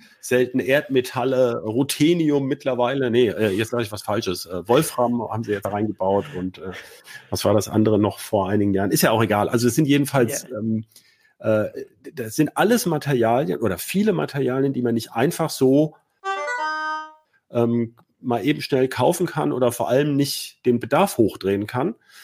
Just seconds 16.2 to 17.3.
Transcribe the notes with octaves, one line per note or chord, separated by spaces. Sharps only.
G4
D4
B4
D#4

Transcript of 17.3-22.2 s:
ähm, mal eben schnell kaufen kann oder vor allem nicht den Bedarf hochdrehen kann.